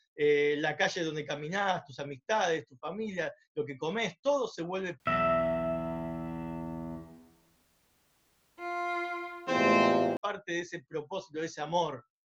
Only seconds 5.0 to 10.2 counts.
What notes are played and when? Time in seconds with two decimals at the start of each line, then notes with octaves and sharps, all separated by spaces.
5.07 B1 E2 E5
8.60 F4
9.48 E2 A2 C3 G#3 C4 F4 C5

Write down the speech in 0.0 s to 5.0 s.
eh, la calle donde caminás, tus amistades, tu familia, lo que comes, todo se vuelve